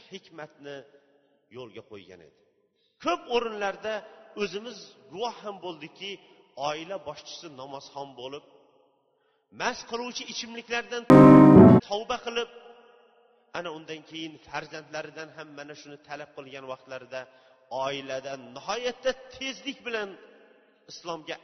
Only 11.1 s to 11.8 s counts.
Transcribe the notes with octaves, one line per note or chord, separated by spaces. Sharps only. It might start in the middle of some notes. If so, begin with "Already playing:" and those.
Already playing: D3 G3 C4 D#4
B2 F#3 A3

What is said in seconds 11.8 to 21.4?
tavba qilib ana undan keyin farzandlaridan ham mana shuni talab qilgan vaqtlarida oiladan nihoyatda tezlik bilan islomga